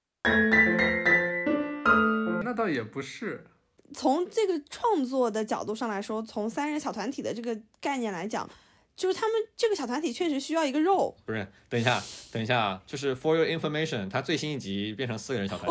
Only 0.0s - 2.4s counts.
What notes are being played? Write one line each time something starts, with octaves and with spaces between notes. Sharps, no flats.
A3 G#6 A#6
A6 B6
F3
A#6 C7
F3 A6 B6
D4
A3 D#6 F6
F3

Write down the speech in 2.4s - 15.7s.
那倒也不是，从这个创作的角度上来说，从三人小团体的这个概念来讲，就是他们这个小团体确实需要一个肉。不是，等一下，等一下啊，就是 for your information，他最新一集变成四个人小团体。